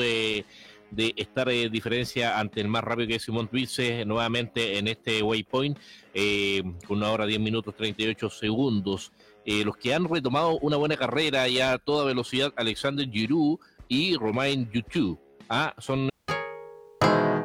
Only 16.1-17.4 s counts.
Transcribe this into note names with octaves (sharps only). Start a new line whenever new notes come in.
G#4 A#4 C#5
B2 D#3 E3 G#3 E4 G#4 C5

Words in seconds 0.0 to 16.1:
de, estar en diferencia ante el más rápido que es Simón Twice nuevamente en este waypoint, eh, con una hora 10 minutos 38 segundos. Eh, los que han retomado una buena carrera ya a toda velocidad, Alexander Giroud y Romain Yutu. Ah, son,